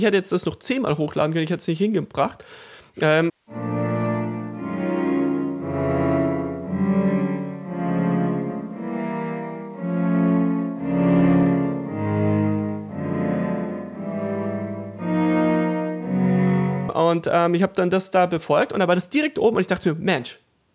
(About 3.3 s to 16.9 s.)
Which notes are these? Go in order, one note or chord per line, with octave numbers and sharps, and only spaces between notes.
A#2 F3 A3 D4
F#2 D#3 G#3 C#4 F4
F2 C#3 E3
F#2 D3 G3
D2 C#3 F3 G#3
E3 G3 A#3
F3 A3 C#4
D2 C#3 F3 A#3 D4
G#2 D#3 G#3
F#2 D3 F3 G#3 B3
G#2 E3 G3
F3 A#3 D#4
F#2 C#3 F#3 B3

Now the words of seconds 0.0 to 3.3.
ich hätte jetzt das noch zehnmal hochladen können, ich hätte es nicht hingebracht. Ähm,